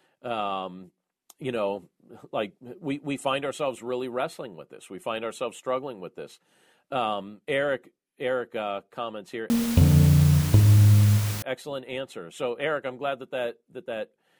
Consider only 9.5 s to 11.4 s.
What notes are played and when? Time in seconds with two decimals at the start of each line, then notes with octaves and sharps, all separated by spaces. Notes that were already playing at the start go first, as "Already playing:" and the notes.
Already playing: A#3
9.77 F2 D3
10.53 G#2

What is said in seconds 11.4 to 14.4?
Excellent answer. So, Eric, I'm glad that that, that, that